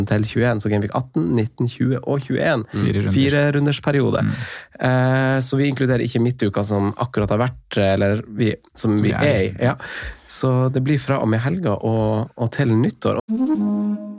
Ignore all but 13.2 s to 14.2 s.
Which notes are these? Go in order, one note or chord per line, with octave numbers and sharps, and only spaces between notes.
A3
C4
D#4
G#3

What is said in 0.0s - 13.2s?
til 21, så Gameweek 18, 19, 20 og 21. Fire rundersperiode. Mm. Firerundersperiode. Eh, så vi inkluderer ikke midtuka som akkurat har vært, eller vi, som vi vi er i. Ja. Så det blir fra og med helga og, og til nyttår.